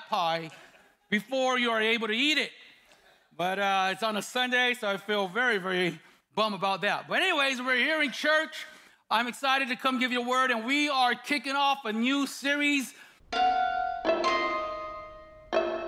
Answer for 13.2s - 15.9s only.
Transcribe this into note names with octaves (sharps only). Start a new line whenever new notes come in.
F5 F#5
E4 F4 E5
D#5 C6
F4 D#5 E5